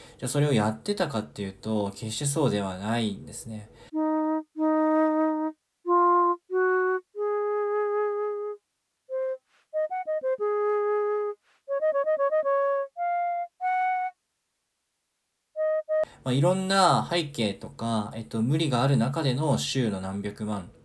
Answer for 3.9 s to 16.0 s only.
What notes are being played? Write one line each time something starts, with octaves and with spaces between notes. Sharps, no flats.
D#4
D#4
F4
F#4
G#4
C5
D#5
F#5
D#5
C5
G#4
C#5
D#5
C#5
D#5
C#5
D#5
C#5
F5
F#5
D#5
D#5